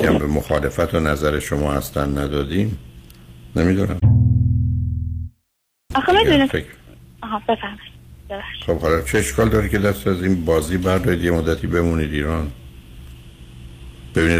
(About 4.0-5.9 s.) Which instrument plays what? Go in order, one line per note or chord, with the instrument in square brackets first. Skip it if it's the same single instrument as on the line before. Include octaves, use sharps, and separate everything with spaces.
[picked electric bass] E1 G#2 B2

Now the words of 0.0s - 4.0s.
هم به مخالفت و نظر شما هستن ندادیم نمی‌دونم.